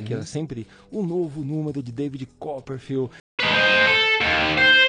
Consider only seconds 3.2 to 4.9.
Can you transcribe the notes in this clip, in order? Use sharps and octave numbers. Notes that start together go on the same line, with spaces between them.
G#3 B4
C5 D#5
A4
D#2
C5